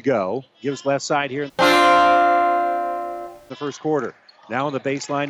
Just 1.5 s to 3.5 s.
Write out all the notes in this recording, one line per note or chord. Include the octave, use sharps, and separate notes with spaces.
C4 D4 F4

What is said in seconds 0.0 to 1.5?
go. Gives left side here in